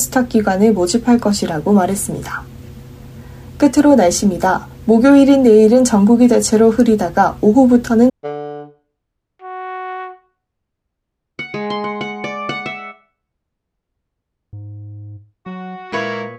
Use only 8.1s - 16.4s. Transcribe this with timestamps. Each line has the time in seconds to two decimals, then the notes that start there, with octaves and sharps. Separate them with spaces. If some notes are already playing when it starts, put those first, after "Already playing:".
8.24 D3
9.42 F#4
11.39 F#5
11.54 G#3
11.70 C6
11.84 F#5
12.01 F#5
12.24 D5
12.49 F#5
12.66 E5
14.53 G#2
15.46 F#3 F#4
15.92 A#2 G#3 A#3 E4 B4 C#5